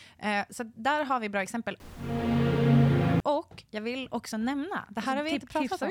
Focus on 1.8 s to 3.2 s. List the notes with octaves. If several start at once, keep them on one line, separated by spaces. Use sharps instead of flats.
F2 C#3 A#3
A2 E3 F3 C4 C#4 F4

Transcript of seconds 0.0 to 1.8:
Eh, så där har vi bra exempel.